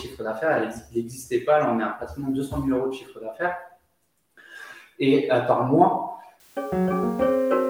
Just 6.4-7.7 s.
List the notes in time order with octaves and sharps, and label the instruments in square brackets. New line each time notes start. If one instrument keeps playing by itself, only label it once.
[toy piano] C#4 G#4 C#5
[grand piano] F#3
[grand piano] F#3 [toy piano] C#4 G#4 C#5
[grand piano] A#3
[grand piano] C4 [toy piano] C#4 G#4 C#5
[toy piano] D#4 F#4 A#4 C#5